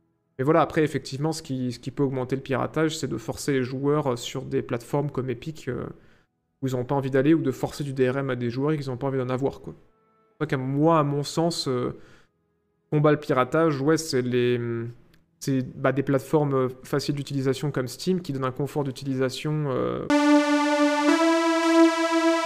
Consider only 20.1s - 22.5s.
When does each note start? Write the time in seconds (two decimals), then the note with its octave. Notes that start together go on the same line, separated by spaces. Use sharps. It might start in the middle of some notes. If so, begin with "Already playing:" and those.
Already playing: D4
21.08 E4
21.63 E4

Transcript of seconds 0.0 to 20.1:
Mais voilà, après, effectivement, ce qui, peut augmenter le piratage, c'est de forcer les joueurs sur des plateformes comme Epic, où ils n'ont pas envie d'aller, ou de forcer du DRM à des joueurs et qu'ils n'ont pas envie d'en avoir, quoi. Moi, à mon sens, euh, combat le piratage, ouais, c'est les... C'est bah, des plateformes euh, faciles d'utilisation comme Steam qui donnent un confort d'utilisation, euh,